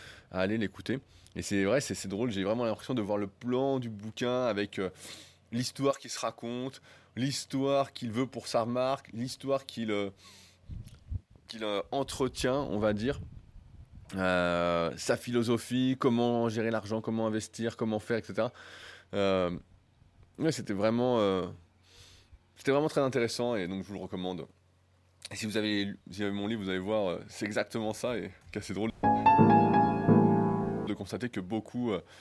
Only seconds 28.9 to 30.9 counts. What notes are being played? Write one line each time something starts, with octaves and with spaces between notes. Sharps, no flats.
A1 G#5
A5
A2 E3 G3 A#3
G#5
A1 G#5
A2 E3 G3 A#3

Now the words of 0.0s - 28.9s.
à aller l'écouter. Et c'est vrai, c'est drôle, j'ai vraiment l'impression de voir le plan du bouquin avec l'histoire qui se raconte, l'histoire qu'il veut pour sa remarque, l'histoire qu'il qu'il entretient, on va dire. Euh, sa philosophie, comment gérer l'argent, comment investir, comment faire, etc. Euh, c'était vraiment, euh, c'était vraiment très intéressant et donc je vous le recommande. Si vous avez, si mon livre, vous allez voir, c'est exactement ça et c'est drôle